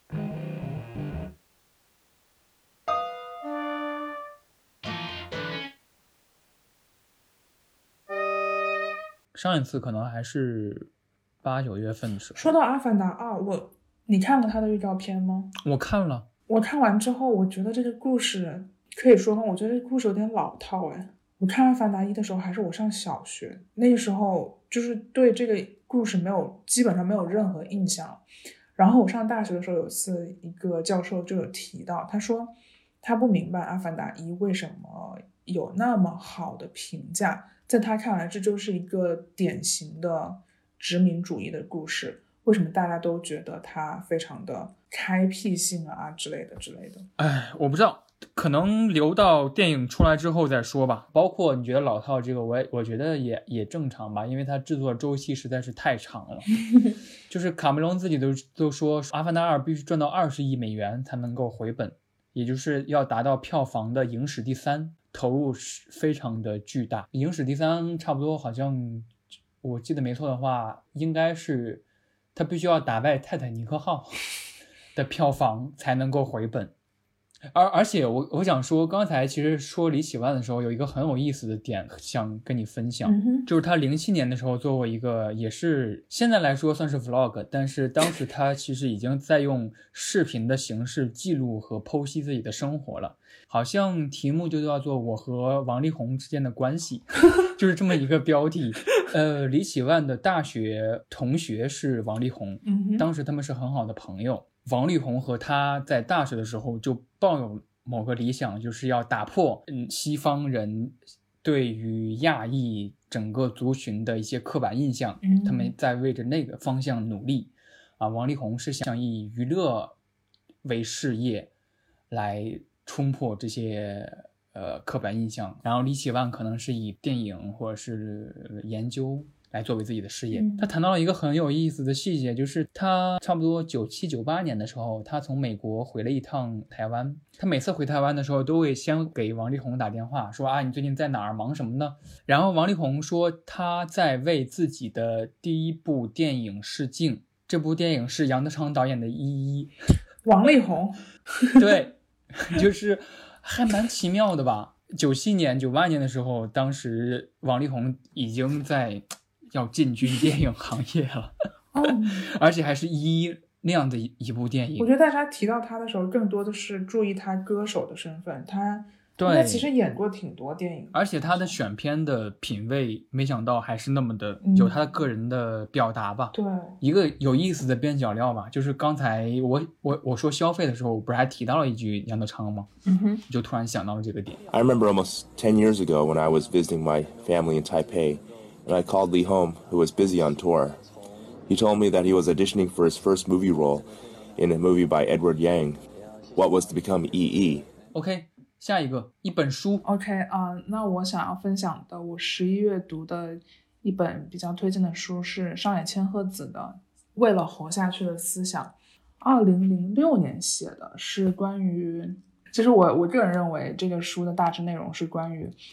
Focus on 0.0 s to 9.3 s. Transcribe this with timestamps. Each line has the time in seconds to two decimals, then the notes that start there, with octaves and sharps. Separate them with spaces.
0.12 D#3 E3 G#3
0.31 D#3 F#3
0.62 B2 D#3
0.76 A#2
0.95 G2 D3
1.13 D#2 F#3
2.88 B4 F5 D#6
3.42 D4 D5
4.84 E3 F3 A#3 D#4 F4
5.08 F2
5.32 B1 E2 D3 E3 B4
5.51 C#4
8.10 G3 D#5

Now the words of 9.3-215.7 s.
上一次可能还是八九月份的时候。说到《阿凡达二》，我。你看过他的预告片吗？我看了。我看完之后，我觉得这个故事可以说吗？我觉得这故事有点老套哎。我看《阿凡达一》的时候，还是我上小学，那个时候就是对这个故事没有基本上没有任何印象。然后我上大学的时候，有一次一个教授就有提到，他说他不明白《阿凡达一》为什么有那么好的评价，在他看来，这就是一个典型的殖民主义的故事。为什么大家都觉得它非常的开辟性啊之类的之类的？哎，我不知道，可能留到电影出来之后再说吧。包括你觉得老套这个，我也我觉得也也正常吧，因为它制作周期实在是太长了。就是卡梅隆自己都都说，《阿凡达二》必须赚到二十亿美元才能够回本，也就是要达到票房的影史第三，投入是非常的巨大。影史第三差不多好像我记得没错的话，应该是。他必须要打败《泰坦尼克号》的票房才能够回本，而而且我我想说，刚才其实说李启万的时候，有一个很有意思的点想跟你分享，就是他零七年的时候做过一个，也是现在来说算是 vlog，但是当时他其实已经在用视频的形式记录和剖析自己的生活了，好像题目就叫做“我和王力宏之间的关系”，就是这么一个标题。呃，李启万的大学同学是王力宏，当时他们是很好的朋友。王力宏和他在大学的时候就抱有某个理想，就是要打破嗯西方人对于亚裔整个族群的一些刻板印象，他们在为着那个方向努力。啊，王力宏是想以娱乐为事业来冲破这些。呃，刻板印象。然后李启万可能是以电影或者是研究来作为自己的事业。他谈到了一个很有意思的细节，就是他差不多九七九八年的时候，他从美国回了一趟台湾。他每次回台湾的时候，都会先给王力宏打电话，说啊，你最近在哪儿，忙什么呢？然后王力宏说他在为自己的第一部电影试镜，这部电影是杨德昌导演的《一一》。王力宏，对，就是。还蛮奇妙的吧？九七年、九八年的时候，当时王力宏已经在要进军电影行业了，而且还是一那样的一一部电影。我觉得大家提到他的时候，更多的是注意他歌手的身份，他。对，其实演过挺多电影，而且他的选片的品味，没想到还是那么的有他的个人的表达吧。对，一个有意思的边角料吧，就是刚才我我我说消费的时候，我不是还提到了一句杨德昌吗？嗯哼，就突然想到了这个点。I remember almost ten years ago when I was visiting my family in Taipei, and I called Lee Home, who was busy on tour. He told me that he was auditioning for his first movie role in a movie by Edward Yang, what was to become E.E. Okay. 下一个一本书，OK 啊，那我想要分享的，我十一月读的 一本比较推荐的书是上野千鹤子的《为了活下去的思想》，二零零六年写的，是关于，其实我我个人认为这个书的大致内容是关于